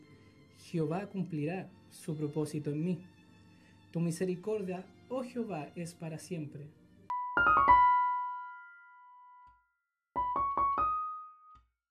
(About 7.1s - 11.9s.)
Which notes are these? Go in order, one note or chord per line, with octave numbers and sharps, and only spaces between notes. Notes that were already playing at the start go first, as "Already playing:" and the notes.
Already playing: B5
F6
D#6
C#6
B5
B5
C#6
C#6
D#6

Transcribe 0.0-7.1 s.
Jehová cumplirá su propósito en mí. Tu misericordia, oh Jehová, es para siempre.